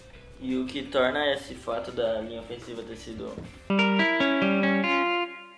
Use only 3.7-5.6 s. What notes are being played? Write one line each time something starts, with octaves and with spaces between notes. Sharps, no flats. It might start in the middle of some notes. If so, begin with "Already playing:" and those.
Already playing: G3
A#4
E4
C#4
G3
C#4
F4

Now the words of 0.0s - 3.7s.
E o que torna esse fato da linha ofensiva ter sido